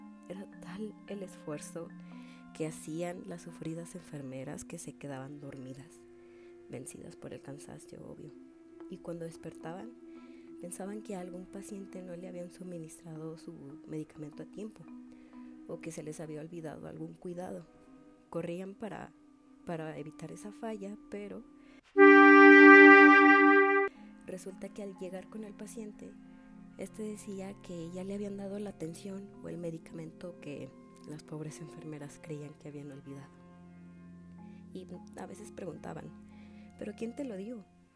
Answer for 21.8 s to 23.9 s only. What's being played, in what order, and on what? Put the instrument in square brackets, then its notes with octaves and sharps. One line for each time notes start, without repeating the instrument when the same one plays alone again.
[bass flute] D4 [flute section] G4